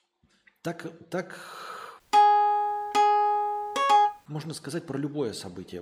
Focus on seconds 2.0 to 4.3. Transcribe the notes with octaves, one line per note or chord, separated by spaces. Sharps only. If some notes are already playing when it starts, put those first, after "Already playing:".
G#4
G#4
C#5
G#4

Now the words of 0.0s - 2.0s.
так, так